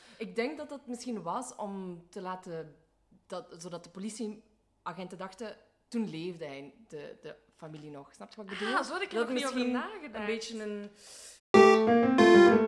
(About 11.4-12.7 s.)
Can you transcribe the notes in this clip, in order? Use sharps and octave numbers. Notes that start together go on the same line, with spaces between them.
A3 G4
A#3
C4
A3 F4
G3
A#3
A3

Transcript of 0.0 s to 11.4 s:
Ik denk dat dat misschien was om te laten... Dat, zodat de politieagenten dachten... Toen leefde hij, de, de familie nog. Snap je wat ik bedoel? Ah, zo had ik er nog niet over nagedacht. Een beetje een...